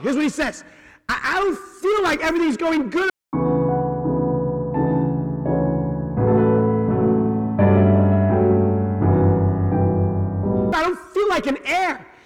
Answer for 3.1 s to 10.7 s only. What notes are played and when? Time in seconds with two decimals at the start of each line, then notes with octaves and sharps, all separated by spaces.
3.33 D2 C#3 E3 B3 C#6
3.68 F#5
4.03 D2 C#3 E3 B3
4.74 D2 C#3 E3 A5
5.46 D2 C#3 E3 C#5
6.17 A1 A2 F#3 A3 B4
6.27 A4
6.37 B4
6.88 A1 A2 F#3 A3
7.59 G2 F#3 A3 C#4 D5
7.77 E5
7.94 D5
8.12 E5
8.30 G2 F#3 A3 C#4 G5
9.01 G1 F#2 E3
9.72 G1 F#2 E3 G5
10.43 B1 A2 G3 B3